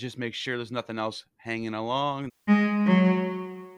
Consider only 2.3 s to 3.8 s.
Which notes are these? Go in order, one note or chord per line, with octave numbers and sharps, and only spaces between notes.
G#3
F#3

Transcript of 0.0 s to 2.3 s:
just make sure there's nothing else hanging along,